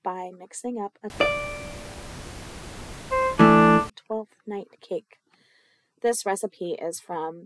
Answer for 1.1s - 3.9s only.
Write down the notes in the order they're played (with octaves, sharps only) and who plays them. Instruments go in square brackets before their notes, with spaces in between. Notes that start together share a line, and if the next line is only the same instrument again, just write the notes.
[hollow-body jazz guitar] D5
[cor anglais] C5
[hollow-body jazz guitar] E3 A3 [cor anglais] D4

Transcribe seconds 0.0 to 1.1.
by mixing up a